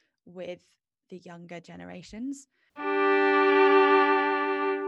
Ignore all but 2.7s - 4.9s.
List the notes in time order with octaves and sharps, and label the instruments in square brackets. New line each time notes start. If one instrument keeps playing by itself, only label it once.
[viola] D4 G4